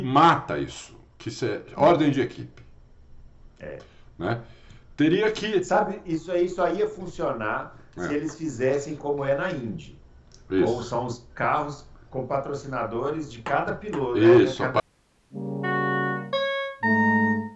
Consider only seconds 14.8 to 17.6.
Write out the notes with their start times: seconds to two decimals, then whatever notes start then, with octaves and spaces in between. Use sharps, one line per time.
15.34 C#3 G3 A#3
15.64 F#4
16.33 C#5
16.83 G#2 A3 A#5